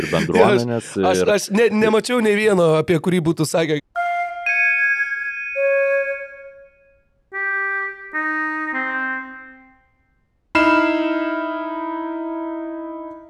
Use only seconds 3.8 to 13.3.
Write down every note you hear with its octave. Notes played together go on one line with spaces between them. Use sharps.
F5 F6
G#6 C#7 D#7
C#5
G4
D#4
C4
D#4 E4 B5 F6 C7 E7